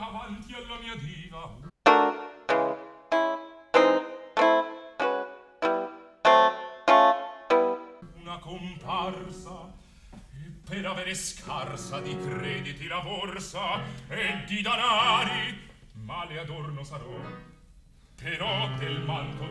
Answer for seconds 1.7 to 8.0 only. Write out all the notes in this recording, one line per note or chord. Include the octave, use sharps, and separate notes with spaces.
A3 D4 F#4 A#4
C#3 E3 G#3
G#3 C#4 E4
E3 G#3 C4 D#4
A3 C4 E4
G#3 C#4 F#4 B4
G3 B3 E4
F#3 A3 C4
A3 C#4 F4
G3 B3 E4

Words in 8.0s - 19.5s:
una comparsa e per avere scarsa di crediti la borsa e di danari male adorno sarò però del manto